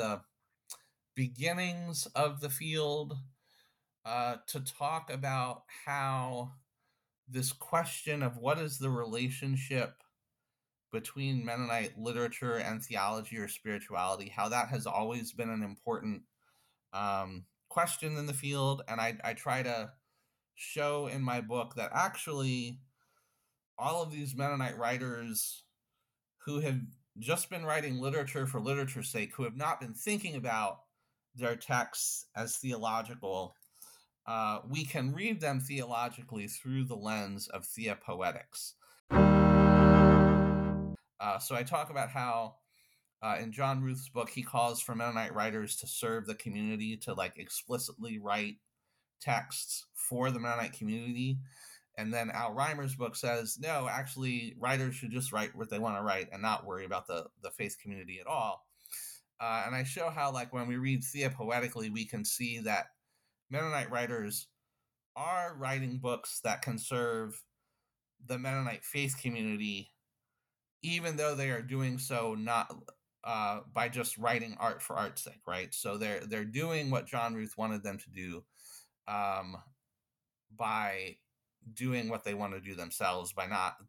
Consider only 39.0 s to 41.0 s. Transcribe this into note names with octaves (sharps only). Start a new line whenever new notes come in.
D#2 G3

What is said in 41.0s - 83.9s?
Uh, so I talk about how uh, in John Ruth's book, he calls for Mennonite writers to serve the community, to like explicitly write texts for the Mennonite community. And then Al Reimer's book says, no, actually, writers should just write what they want to write and not worry about the, the faith community at all. Uh, and I show how, like, when we read theapoetically, we can see that Mennonite writers are writing books that can serve the Mennonite faith community, even though they are doing so not uh, by just writing art for art's sake, right? So they're they're doing what John Ruth wanted them to do um, by doing what they want to do themselves by not